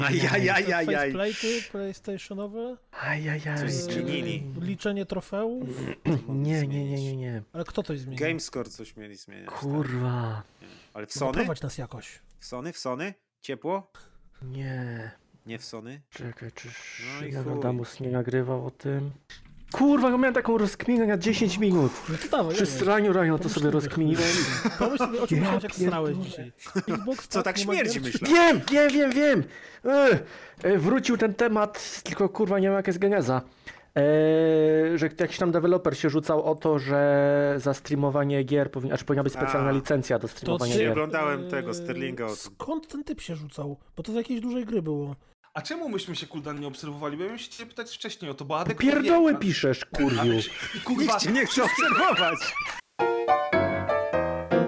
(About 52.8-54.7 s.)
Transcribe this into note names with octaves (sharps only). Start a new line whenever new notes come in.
F4 A#4 G#5
D5 F#5 C6
G1 F#2 E4 E5 G#6 C#7
A4 D5 E5
E2 C5 D#5
E3 F3 A#3 C4